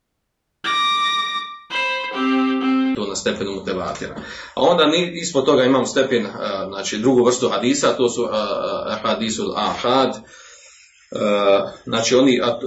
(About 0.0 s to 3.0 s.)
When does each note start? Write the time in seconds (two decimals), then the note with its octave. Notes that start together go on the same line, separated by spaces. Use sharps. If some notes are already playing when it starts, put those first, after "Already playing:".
0.64 D6 A#6
1.70 C5 B5
2.13 C4 G4
2.61 C4